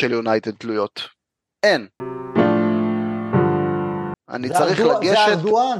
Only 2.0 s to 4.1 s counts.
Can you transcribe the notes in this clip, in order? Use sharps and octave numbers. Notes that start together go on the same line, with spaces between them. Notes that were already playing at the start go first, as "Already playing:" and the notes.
Already playing: C3 F#3
A2 F3 A3 D4 F4
G2 D3 F3